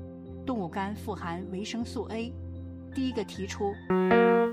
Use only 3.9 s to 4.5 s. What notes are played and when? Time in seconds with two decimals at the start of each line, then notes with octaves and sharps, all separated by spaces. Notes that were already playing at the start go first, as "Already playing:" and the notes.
Already playing: F#3
4.11 A#3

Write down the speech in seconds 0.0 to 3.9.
动物肝富含维生素 A，第一个提出